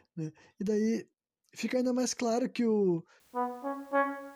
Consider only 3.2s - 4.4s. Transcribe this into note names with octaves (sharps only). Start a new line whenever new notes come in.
B3
C#4
C#4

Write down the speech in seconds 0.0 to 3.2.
né? E daí fica ainda mais claro que o,